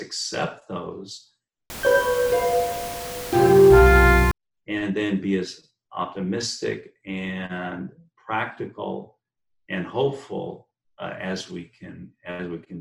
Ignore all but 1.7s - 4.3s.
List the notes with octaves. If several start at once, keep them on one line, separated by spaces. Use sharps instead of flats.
B4 C#5 G6
B4 F5
F#2 C3 F4 G4
B1 F4 A5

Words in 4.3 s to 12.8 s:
and then be as optimistic and practical and hopeful uh, as we can as we can